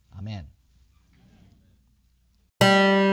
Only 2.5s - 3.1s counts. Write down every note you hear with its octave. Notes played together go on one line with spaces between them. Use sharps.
G3